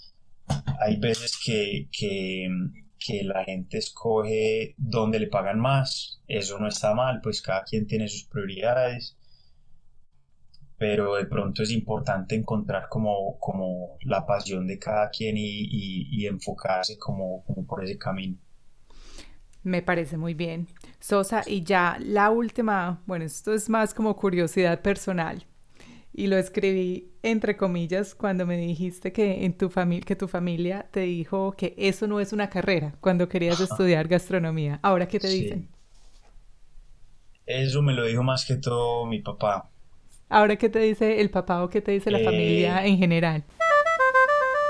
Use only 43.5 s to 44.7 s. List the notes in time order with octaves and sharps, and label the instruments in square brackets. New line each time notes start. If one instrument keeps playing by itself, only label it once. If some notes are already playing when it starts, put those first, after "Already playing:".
[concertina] E5
D5
E5
C5
C5
D5
C5
D5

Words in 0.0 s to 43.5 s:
hay veces que, que que la gente escoge dónde le pagan más. Eso no está mal, pues cada quien tiene sus prioridades. Pero de pronto es importante encontrar como, como la pasión de cada quien y, enfocarse como, como por ese camino. Me parece muy bien. Sosa, y ya la última, bueno, esto es más como curiosidad personal y lo escribí entre comillas cuando me dijiste que en tu familia que tu familia te dijo que eso no es una carrera cuando querías estudiar gastronomía. Ahora qué te dicen? Eso me lo dijo más que todo mi papá. Ahora qué te dice el papá o qué te dice la familia eh, en general?